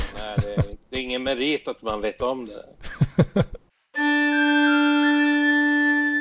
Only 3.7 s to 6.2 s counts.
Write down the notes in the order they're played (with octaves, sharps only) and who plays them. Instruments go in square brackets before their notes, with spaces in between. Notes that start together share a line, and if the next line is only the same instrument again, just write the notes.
[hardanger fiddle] D4 [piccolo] A6
[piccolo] G6
F6
A6
A6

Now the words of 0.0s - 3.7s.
nej, det, är, det är ingen merit att man vet om det.